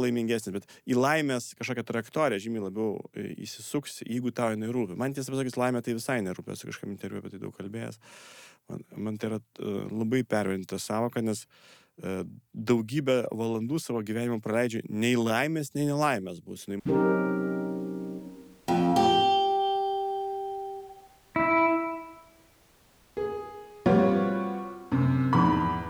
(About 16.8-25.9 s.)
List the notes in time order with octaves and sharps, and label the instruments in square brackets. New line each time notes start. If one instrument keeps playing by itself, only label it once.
[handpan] F#3 C4 C#4 D#4 G4 A#4
[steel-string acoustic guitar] F2
G4
[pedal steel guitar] E4
[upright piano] G#4
G3 C4 F4 F#4 B4 C#5
F#2 C3
E2 G#2 B5